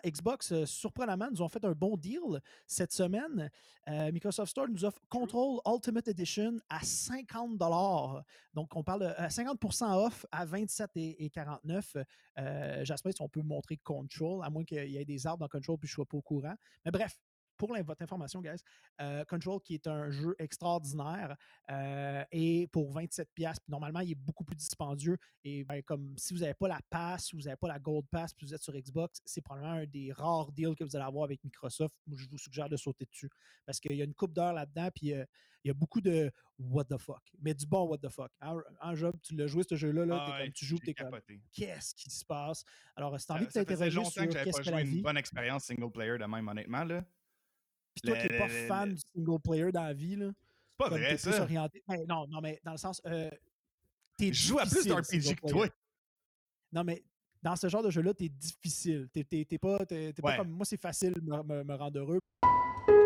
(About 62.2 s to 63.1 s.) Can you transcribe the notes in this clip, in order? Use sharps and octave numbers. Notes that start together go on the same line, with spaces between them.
B5
G#4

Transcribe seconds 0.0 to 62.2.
Xbox, euh, surprenamment, nous ont fait un bon deal cette semaine. Euh, Microsoft Store nous offre Control Ultimate Edition à 50 Donc, on parle de 50% off à 27 et, 49. Euh, J'espère si on peut montrer Control, à moins qu'il y ait des arbres dans Control puis je ne sois pas au courant. Mais bref, pour votre information, guys, euh, Control, qui est un jeu extraordinaire, euh, et pour 27$, normalement, il est beaucoup plus dispendieux. Et ben, comme si vous n'avez pas la pass, ou vous n'avez pas la Gold Pass, puis vous êtes sur Xbox, c'est probablement un des rares deals que vous allez avoir avec Microsoft. je vous suggère de sauter dessus. Parce qu'il y a une coupe d'heures là-dedans, puis euh, il y a beaucoup de what the fuck. Mais du bon what the fuck. Un, jeu, tu l'as joué ce jeu-là, là, ah comme, tu joues, tu es comme qu'est-ce qui se passe? Alors, c'est envie de t'interroger sur qu'est-ce que la vie. une bonne expérience single player de même, honnêtement. Là. Puis toi qui n'es pas fan du single player dans la vie, là. C'est pas vrai, ça. Orienté... Ben, non, non, mais dans le sens. Euh, je joue à plus d'RPG que toi. Non, mais dans ce genre de jeu-là, t'es difficile. T'es pas, pas comme moi, c'est facile de me, me, rendre heureux.